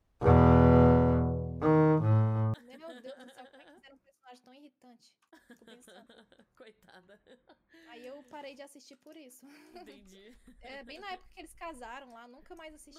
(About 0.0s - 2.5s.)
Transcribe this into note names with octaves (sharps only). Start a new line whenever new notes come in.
E2 B2
D#3
A2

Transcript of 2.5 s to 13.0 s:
Meu Deus do céu, como é que fizeram um personagem tão irritante? Fico pensando. Coitada. Aí eu parei de assistir por isso. Entendi. É bem na época que eles casaram lá, nunca mais assisti.